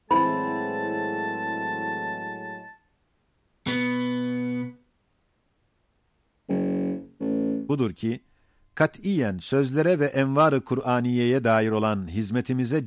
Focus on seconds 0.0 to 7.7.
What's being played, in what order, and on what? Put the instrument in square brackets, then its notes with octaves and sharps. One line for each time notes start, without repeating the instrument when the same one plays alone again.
[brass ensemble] A2 F#3 G#3 [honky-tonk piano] E3 C4 [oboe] A5 [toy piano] B5
[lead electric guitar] B2 B3
[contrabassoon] F#1
A1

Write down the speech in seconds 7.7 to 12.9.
budur ki, katiyen sözlere ve envar-ı Kur'aniye'ye dair olan hizmetimize